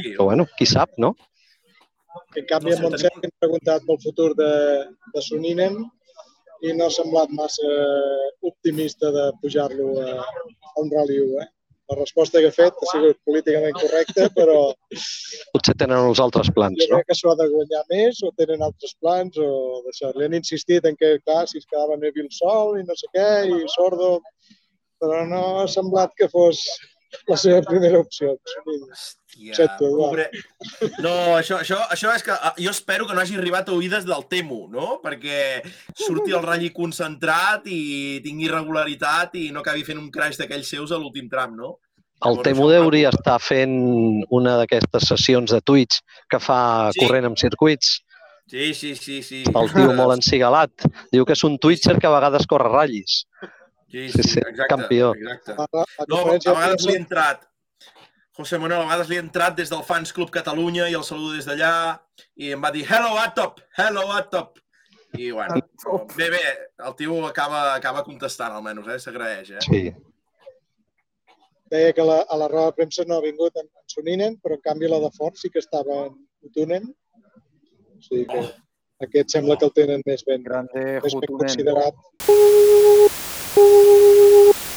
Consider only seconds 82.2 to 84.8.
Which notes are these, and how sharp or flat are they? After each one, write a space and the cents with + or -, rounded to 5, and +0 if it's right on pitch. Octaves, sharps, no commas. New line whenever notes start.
G#4 -5
G#4 -35